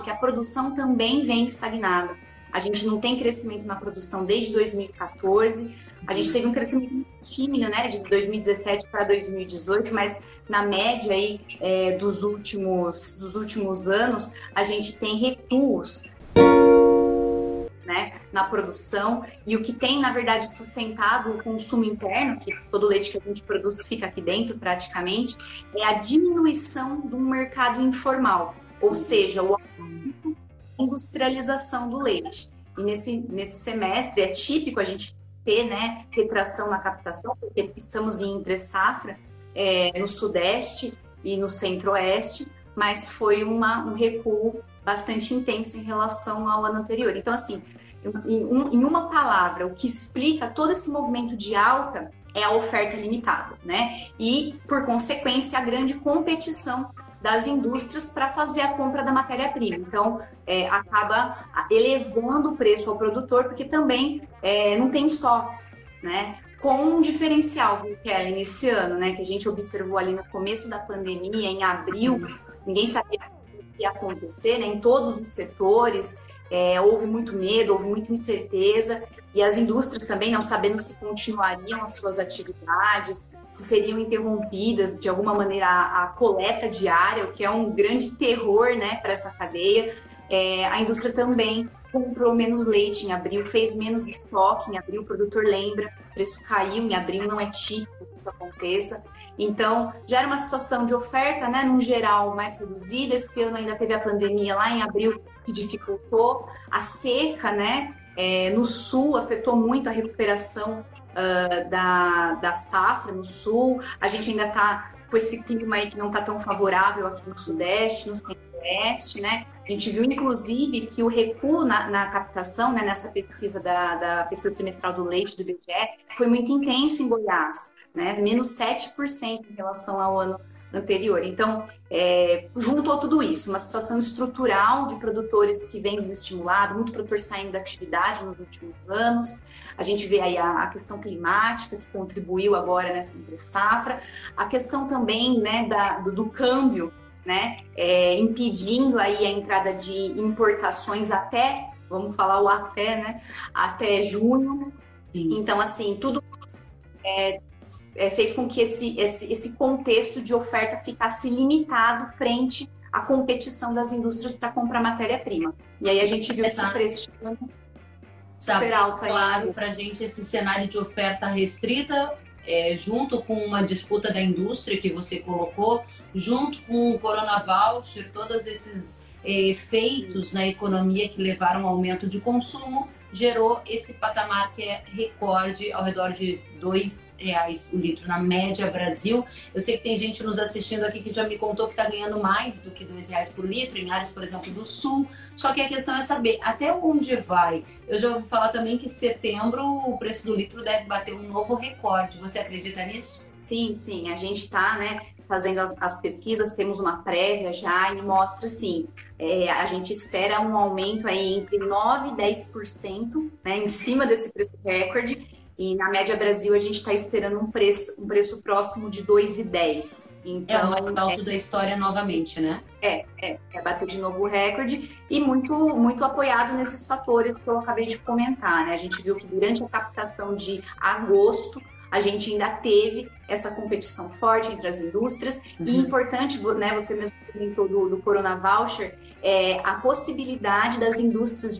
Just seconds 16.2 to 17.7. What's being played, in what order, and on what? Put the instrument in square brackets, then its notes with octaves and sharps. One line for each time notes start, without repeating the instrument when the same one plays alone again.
[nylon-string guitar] C#4 F4 A#4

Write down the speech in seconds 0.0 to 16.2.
que a produção também vem estagnada. A gente não tem crescimento na produção desde 2014, a gente teve um crescimento tímido, né, de 2017 para 2018, mas na média aí é, dos últimos dos últimos anos a gente tem recuos,